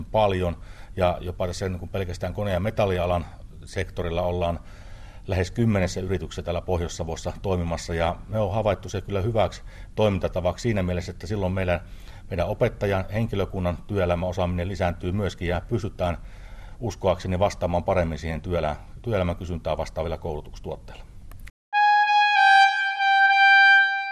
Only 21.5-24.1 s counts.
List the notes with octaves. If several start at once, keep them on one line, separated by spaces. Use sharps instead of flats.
G#5
G#5
G5
G5
G5